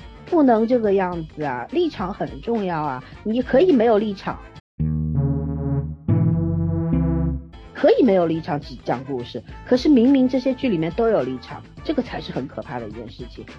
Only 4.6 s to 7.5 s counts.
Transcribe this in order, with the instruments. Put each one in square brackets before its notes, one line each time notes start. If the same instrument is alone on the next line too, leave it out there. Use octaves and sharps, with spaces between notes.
[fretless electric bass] D#2
[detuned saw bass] C#3
[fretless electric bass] G#2 B2 D3 [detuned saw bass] E3
[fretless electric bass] F#1
C#2 C4